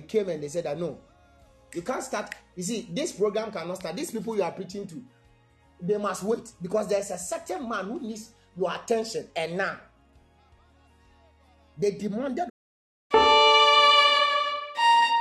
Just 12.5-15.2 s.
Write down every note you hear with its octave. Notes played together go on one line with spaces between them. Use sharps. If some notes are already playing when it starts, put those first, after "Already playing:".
A4 D5
A#5